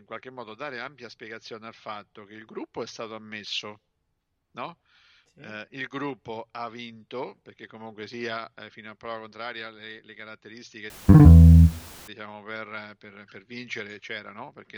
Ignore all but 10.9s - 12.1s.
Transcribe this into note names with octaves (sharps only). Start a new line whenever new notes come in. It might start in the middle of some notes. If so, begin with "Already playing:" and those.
G2
D#3
D3
E2